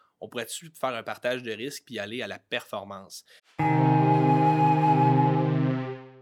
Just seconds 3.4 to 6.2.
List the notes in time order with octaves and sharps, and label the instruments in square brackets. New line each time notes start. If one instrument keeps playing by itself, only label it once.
[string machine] C3 [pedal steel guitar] D#3 [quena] G#5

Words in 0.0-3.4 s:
On pourrait-tu faire un partage de risque puis aller à la performance?